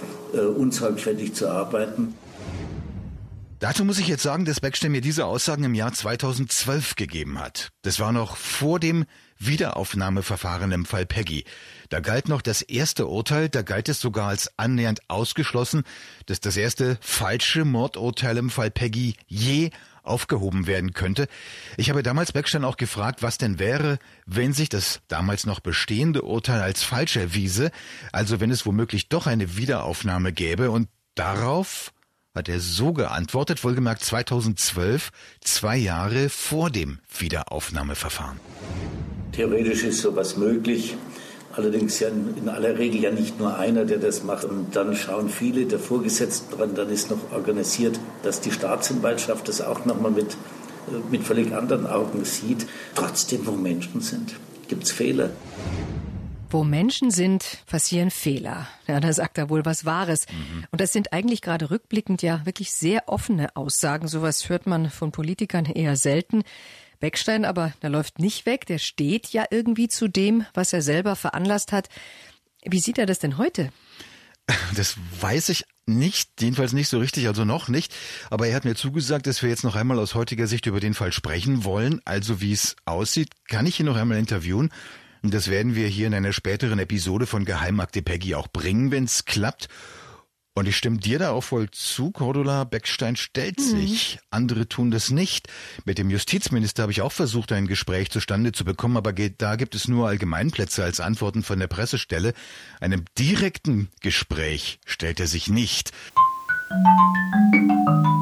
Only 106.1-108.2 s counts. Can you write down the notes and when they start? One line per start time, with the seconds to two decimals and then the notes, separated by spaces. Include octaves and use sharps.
106.17 C6
106.49 F#6
106.71 F#3
106.85 A5
106.98 C6
107.15 A6
107.33 G#3
107.53 D4
107.69 F#5
107.87 D#3
108.04 B5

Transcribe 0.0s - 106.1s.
äh, unsorgfältig zu arbeiten. Dazu muss ich jetzt sagen, dass Beckstein mir diese Aussagen im Jahr 2012 gegeben hat. Das war noch vor dem Wiederaufnahmeverfahren im Fall Peggy. Da galt noch das erste Urteil, da galt es sogar als annähernd ausgeschlossen, dass das erste falsche Mordurteil im Fall Peggy je aufgehoben werden könnte. Ich habe damals Beckstein auch gefragt, was denn wäre, wenn sich das damals noch bestehende Urteil als falsch erwiese, also wenn es womöglich doch eine Wiederaufnahme gäbe und darauf hat er so geantwortet, wohlgemerkt 2012, zwei Jahre vor dem Wiederaufnahmeverfahren. Theoretisch ist sowas möglich. Allerdings ja in aller Regel ja nicht nur einer, der das macht. Und dann schauen viele der Vorgesetzten dran. Dann ist noch organisiert, dass die Staatsanwaltschaft das auch nochmal mit, äh, mit völlig anderen Augen sieht. Trotzdem, wo Menschen sind, gibt es Fehler. Wo Menschen sind, passieren Fehler. Ja, da sagt er wohl was Wahres. Mhm. Und das sind eigentlich gerade rückblickend ja wirklich sehr offene Aussagen. Sowas hört man von Politikern eher selten. Beckstein aber, der läuft nicht weg. Der steht ja irgendwie zu dem, was er selber veranlasst hat. Wie sieht er das denn heute? Das weiß ich nicht, jedenfalls nicht so richtig, also noch nicht. Aber er hat mir zugesagt, dass wir jetzt noch einmal aus heutiger Sicht über den Fall sprechen wollen. Also wie es aussieht, kann ich ihn noch einmal interviewen. Und das werden wir hier in einer späteren Episode von Geheimakte Peggy auch bringen, wenn es klappt. Und ich stimme dir da auch voll zu, Cordula Beckstein stellt mhm. sich. Mhm. Andere tun das nicht. Mit dem Justizminister habe ich auch versucht, ein Gespräch zustande zu bekommen, aber da gibt es nur Allgemeinplätze als Antworten von der Pressestelle. Einem direkten Gespräch stellt er sich nicht.